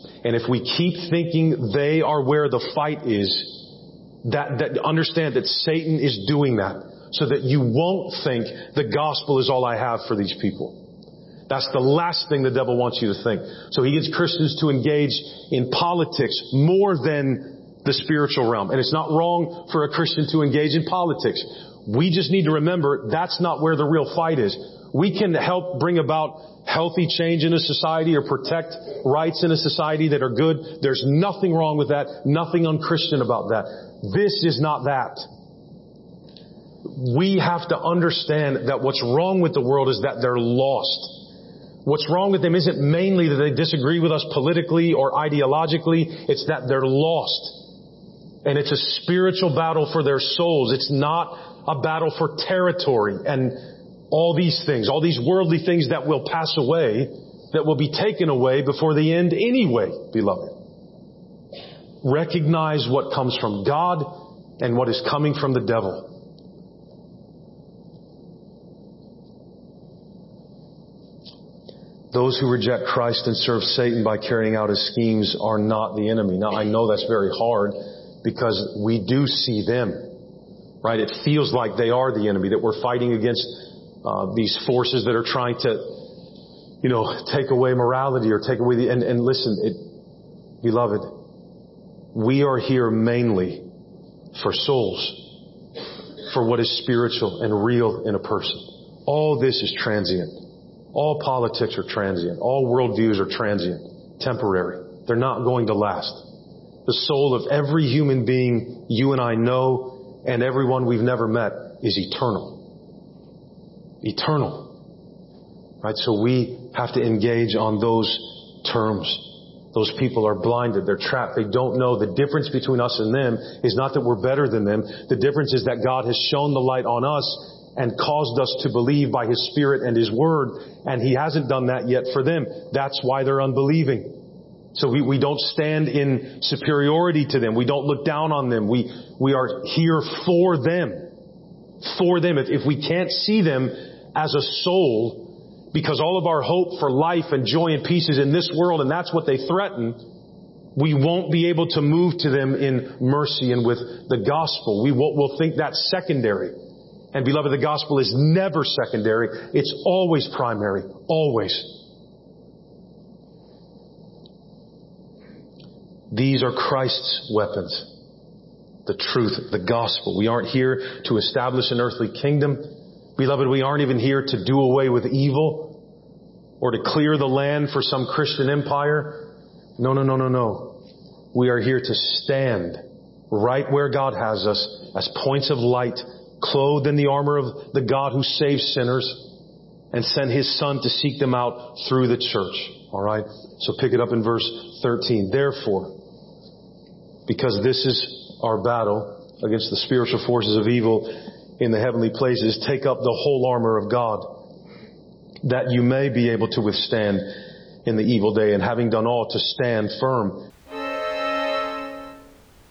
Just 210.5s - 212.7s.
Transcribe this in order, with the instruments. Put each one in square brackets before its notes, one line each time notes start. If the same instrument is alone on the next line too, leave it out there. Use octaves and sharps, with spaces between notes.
[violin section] C#4 A4 C5 D#5 E6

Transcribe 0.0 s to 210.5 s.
And if we keep thinking they are where the fight is, that, that understand that Satan is doing that so that you won't think the gospel is all I have for these people. That's the last thing the devil wants you to think. So he gets Christians to engage in politics more than the spiritual realm. And it's not wrong for a Christian to engage in politics. We just need to remember that's not where the real fight is. We can help bring about healthy change in a society or protect rights in a society that are good. There's nothing wrong with that. Nothing unchristian about that. This is not that. We have to understand that what's wrong with the world is that they're lost. What's wrong with them isn't mainly that they disagree with us politically or ideologically. It's that they're lost. And it's a spiritual battle for their souls. It's not a battle for territory and all these things, all these worldly things that will pass away, that will be taken away before the end anyway, beloved. Recognize what comes from God and what is coming from the devil. Those who reject Christ and serve Satan by carrying out his schemes are not the enemy. Now I know that's very hard because we do see them, right? It feels like they are the enemy, that we're fighting against uh, these forces that are trying to, you know, take away morality or take away the, and, and listen, it, beloved, we are here mainly for souls, for what is spiritual and real in a person. All this is transient. All politics are transient. All worldviews are transient, temporary. They're not going to last. The soul of every human being you and I know and everyone we've never met is eternal. Eternal. Right? So we have to engage on those terms. Those people are blinded. They're trapped. They don't know the difference between us and them is not that we're better than them. The difference is that God has shown the light on us and caused us to believe by His Spirit and His Word, and He hasn't done that yet for them. That's why they're unbelieving. So we, we don't stand in superiority to them. We don't look down on them. We, we are here for them. For them. If, if we can't see them as a soul, because all of our hope for life and joy and peace is in this world and that's what they threaten, we won't be able to move to them in mercy and with the gospel. We will, we'll think that's secondary. And beloved, the gospel is never secondary. It's always primary. Always. These are Christ's weapons. The truth, the gospel. We aren't here to establish an earthly kingdom. Beloved, we aren't even here to do away with evil or to clear the land for some Christian empire. No, no, no, no, no. We are here to stand right where God has us as points of light clothed in the armor of the God who saves sinners and sent his son to seek them out through the church. Alright? So pick it up in verse 13. Therefore, because this is our battle against the spiritual forces of evil in the heavenly places, take up the whole armor of God that you may be able to withstand in the evil day and having done all to stand firm.